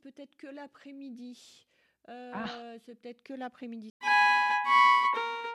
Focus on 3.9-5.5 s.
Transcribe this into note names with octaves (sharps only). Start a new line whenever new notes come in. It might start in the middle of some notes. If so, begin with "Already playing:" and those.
G#5 B5
B5 C#6
A#4